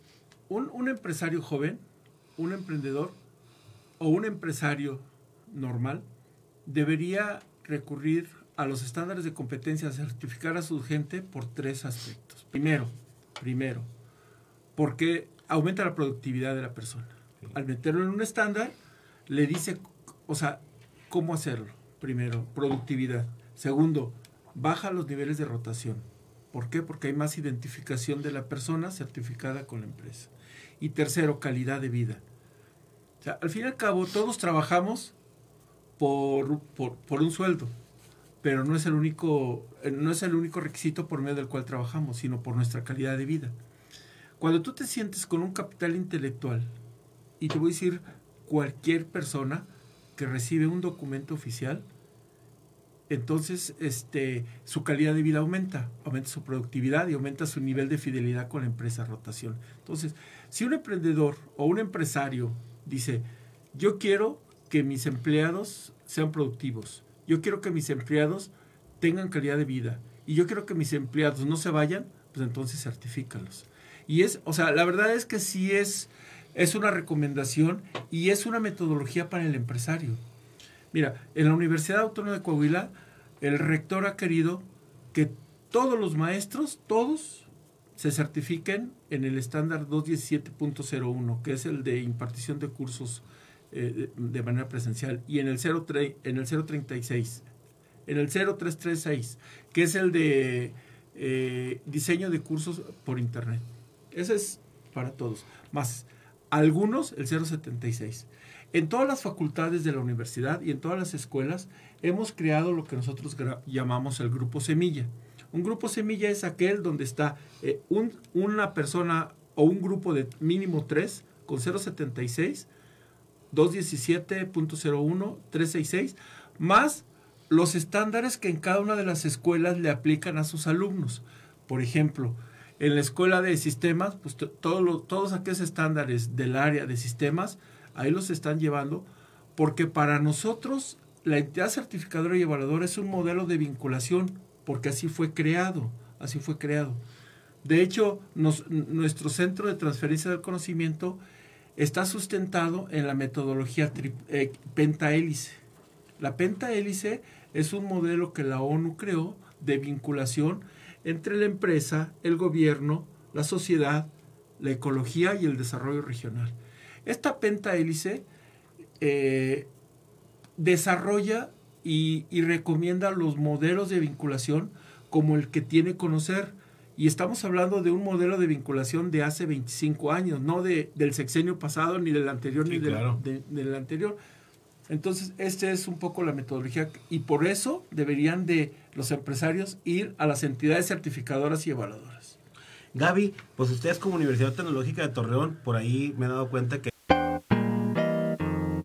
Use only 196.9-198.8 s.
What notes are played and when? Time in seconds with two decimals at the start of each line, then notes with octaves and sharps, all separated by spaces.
197.10 E2 D4 C5 F#5 G5
197.51 A#2 G3 G#3 A#3
197.95 E3 G3 A#3 D5 D#5
198.40 F2 D#3